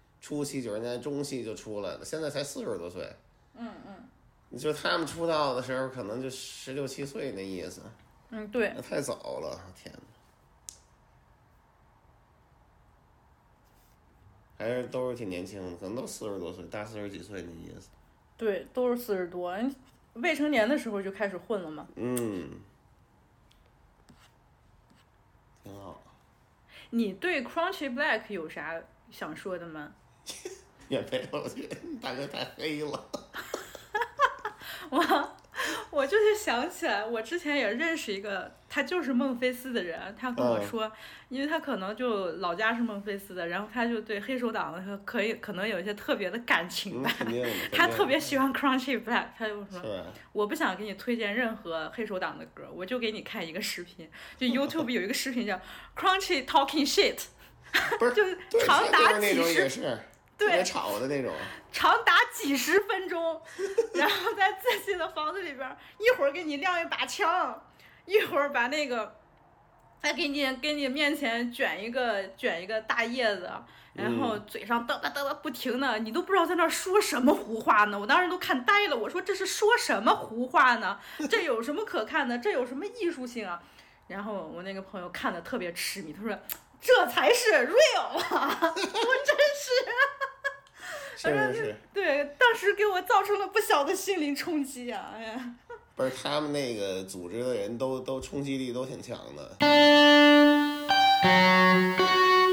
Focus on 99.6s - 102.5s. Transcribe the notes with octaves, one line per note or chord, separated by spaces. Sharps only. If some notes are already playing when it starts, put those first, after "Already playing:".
D4
G5
F#3
F#4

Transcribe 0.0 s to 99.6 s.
初期、九十年代中期就出来了，现在才四十多岁。嗯嗯你就他们出道的时候，可能就十六七岁那意思，嗯，对那，太早了，天哪！还是都是挺年轻的，可能都四十多岁，大四十几岁那意思。对，都是四十多，未成年的时候就开始混了嘛。嗯，挺好。你对 Crunchy Black 有啥 想说的吗？也没有，大哥太黑了。我我就是想起来，我之前也认识一个，他就是孟菲斯的人，他跟我说，因为他可能就老家是孟菲斯的，然后他就对黑手党的可以可能有一些特别的感情嗯，吧。他特别喜欢 Crunchy Black，他就说？我不想给你推荐任何黑手党的歌，我就给你看一个视频，就 YouTube 有一个视频叫 Crunchy Talking Shit，不是， 就是长达几十也是对特别吵的那种。长达几十分钟，然后在自己的房子里边儿，一会儿给你亮一把枪，一会儿把那个，再给你给你面前卷一个卷一个大叶子，然后嘴上嘚嘚嘚嘚不停的，你都不知道在那儿说什么胡话呢。我当时都看呆了，我说这是说什么胡话呢？这有什么可看的？这有什么艺术性啊？然后我那个朋友看的特别痴迷，他说 这才是 real 啊！我真是。是是是，对，当时给我造成了不小的心灵冲击啊！哎呀，不是他们那个组织的人都都冲击力都挺强的。